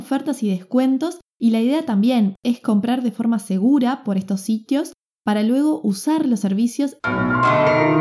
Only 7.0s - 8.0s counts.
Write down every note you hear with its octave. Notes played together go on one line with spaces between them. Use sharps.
B1 A2 F6
C6 F6
B2 D3 A3 D#5
D#3 A#4
E4 F4